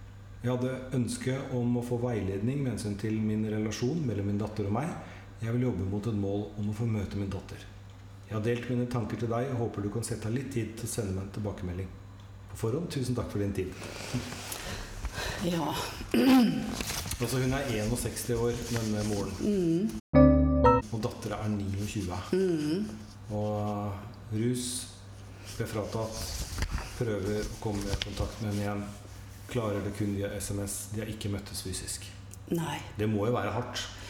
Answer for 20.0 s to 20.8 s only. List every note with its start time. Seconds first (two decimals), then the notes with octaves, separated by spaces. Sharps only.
20.13 D2 D3 C4 D5
20.62 C2 A#2 B4 A#5 E6